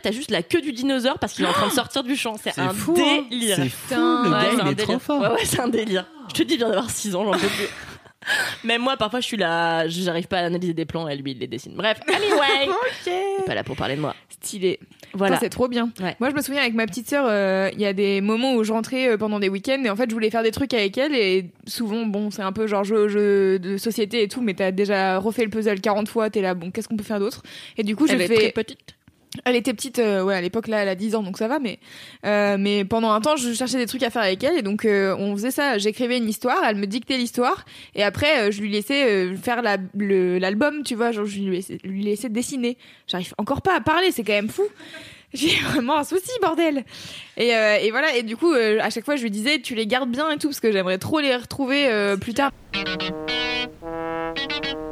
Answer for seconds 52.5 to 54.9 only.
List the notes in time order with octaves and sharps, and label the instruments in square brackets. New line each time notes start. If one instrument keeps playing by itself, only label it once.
[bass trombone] D#3 [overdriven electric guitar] G3
[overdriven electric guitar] F#3
F#3
B3
[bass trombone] E3
[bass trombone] D#3 [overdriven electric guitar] C#4
[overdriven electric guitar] D4
C#4